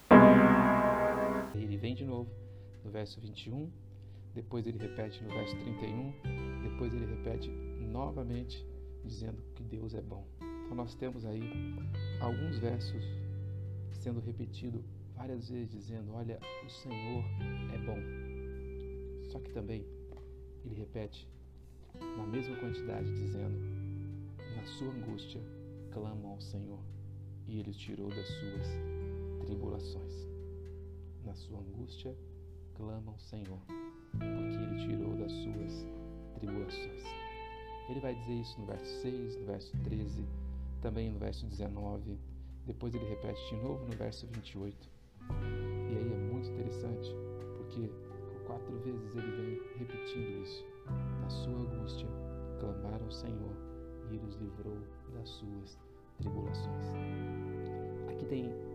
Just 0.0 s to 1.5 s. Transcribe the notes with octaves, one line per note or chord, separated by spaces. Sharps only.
C2 B2 G#3